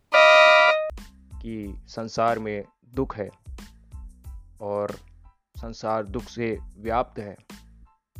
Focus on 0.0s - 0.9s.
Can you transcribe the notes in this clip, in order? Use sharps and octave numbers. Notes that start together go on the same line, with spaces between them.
D#5 F5 B5 D6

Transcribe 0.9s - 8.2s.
कि संसार में दुख है और संसार दुख से व्याप्त है